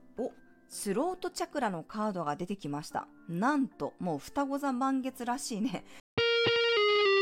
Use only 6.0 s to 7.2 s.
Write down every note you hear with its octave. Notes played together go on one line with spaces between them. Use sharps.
A#4
A#4
G#4
G4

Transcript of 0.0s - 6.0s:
お、スロートチャクラのカードが出てきました。なんと、もう双子座満月らしいね、